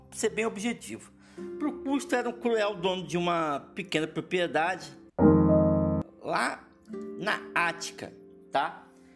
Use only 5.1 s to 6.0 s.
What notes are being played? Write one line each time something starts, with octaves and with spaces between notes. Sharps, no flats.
F2 D#3 G#3 A#4
D#5